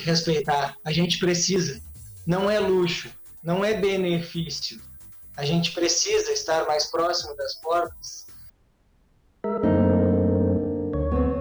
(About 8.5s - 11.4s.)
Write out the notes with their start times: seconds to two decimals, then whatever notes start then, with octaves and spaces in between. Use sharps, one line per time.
9.44 G#3 A#4 E5
9.63 F#2 D3 A3 A#3 C4 D#4
10.93 D2 C#5
11.12 B3 C4